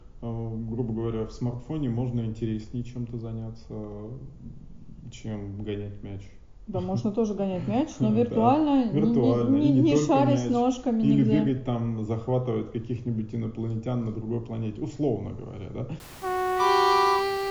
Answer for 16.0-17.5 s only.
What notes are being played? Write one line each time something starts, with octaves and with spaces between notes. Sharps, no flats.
F#4
G4 B5 D6